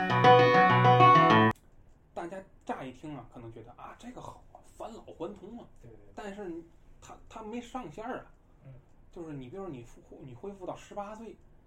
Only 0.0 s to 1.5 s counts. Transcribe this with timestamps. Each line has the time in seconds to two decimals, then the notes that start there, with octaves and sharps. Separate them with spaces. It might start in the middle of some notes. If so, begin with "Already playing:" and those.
Already playing: F#3
0.10 B2
0.24 B3
0.39 F#4
0.54 F#3
0.70 B2
0.84 B3
1.00 F#4
1.15 E3
1.30 A2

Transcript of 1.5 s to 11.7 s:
大家乍一听啊，可能觉得啊，这个好啊，返老还童啊。对对对但是他他没上限儿啊。嗯。就是你比如说你复你恢复到十八岁，